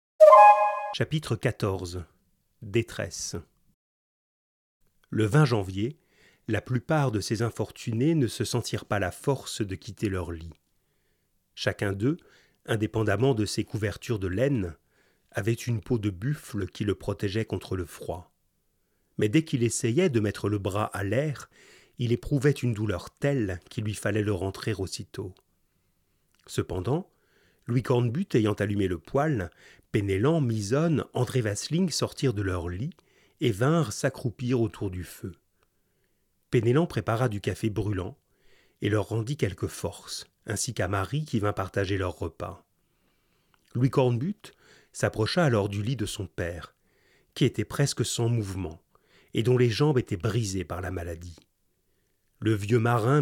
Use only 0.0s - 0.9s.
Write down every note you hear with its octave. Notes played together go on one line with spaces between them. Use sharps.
D#5
D5
C6
G#5